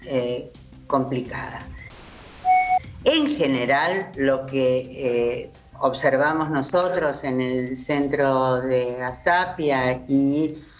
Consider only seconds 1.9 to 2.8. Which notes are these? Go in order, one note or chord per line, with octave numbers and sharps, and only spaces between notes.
F#5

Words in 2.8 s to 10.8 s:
En general, lo que eh, observamos nosotros en el centro de Asapia y